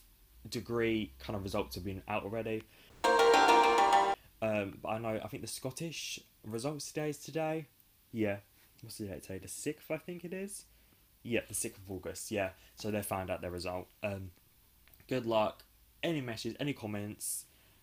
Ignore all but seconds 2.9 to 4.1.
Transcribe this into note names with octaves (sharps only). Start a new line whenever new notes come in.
A#3 C5
G3 A#4
D3 G4
A#3 F4
A#3
G3
G3